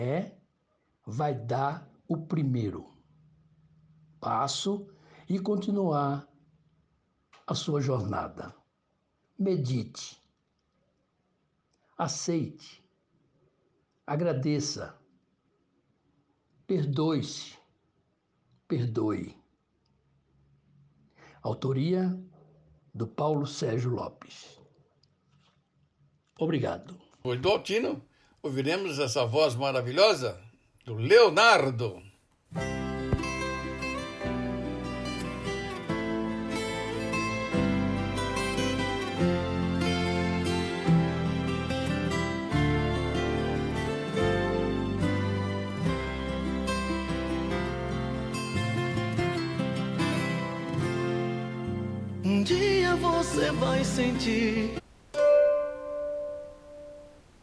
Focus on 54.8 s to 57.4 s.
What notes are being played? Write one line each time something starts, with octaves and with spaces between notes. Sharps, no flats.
D4 C5